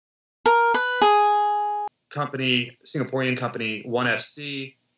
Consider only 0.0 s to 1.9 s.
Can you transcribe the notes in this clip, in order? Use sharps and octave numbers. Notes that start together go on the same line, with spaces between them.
A#4
B4
G#4